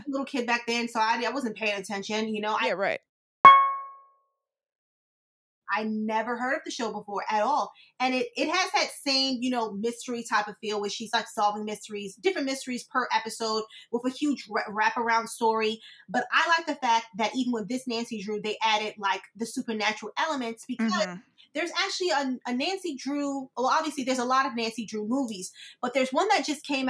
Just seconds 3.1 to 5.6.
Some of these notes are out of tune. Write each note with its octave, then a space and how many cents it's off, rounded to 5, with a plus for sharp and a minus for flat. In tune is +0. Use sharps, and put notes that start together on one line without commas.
C#6 -20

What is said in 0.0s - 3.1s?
little kid back then, so I, I wasn't paying attention. You know, I Yeah, right.